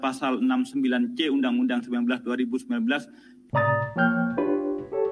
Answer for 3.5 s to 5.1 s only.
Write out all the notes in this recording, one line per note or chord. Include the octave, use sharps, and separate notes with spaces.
A2 C3 D5 A#5 D#6 A6
F3 A#3 C#5 G5 F6 G6
D4 F4 G4 B4 C#5
G4 A4 C#5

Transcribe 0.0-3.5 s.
pasal 69C Undang-Undang 19 2019